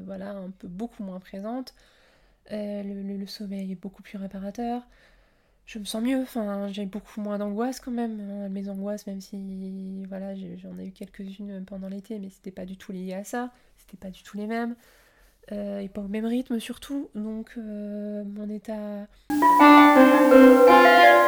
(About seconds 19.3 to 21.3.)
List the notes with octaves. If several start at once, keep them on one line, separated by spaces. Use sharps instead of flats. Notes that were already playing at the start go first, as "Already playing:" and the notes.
Already playing: D4
F4
D4 G5
G5
C4 D#4
D#4
C4 B4
B4
F4 G#5
F5
D5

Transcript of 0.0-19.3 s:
voilà, un peu beaucoup moins présente. Euh, le, sommeil est beaucoup plus réparateur je me sens mieux, enfin j'ai beaucoup moins d'angoisse quand même, hein. mes angoisses même si voilà j'en ai eu quelques-unes pendant l'été mais c'était pas du tout lié à ça, c'était pas du tout les mêmes, et pas au même rythme surtout, donc mon état,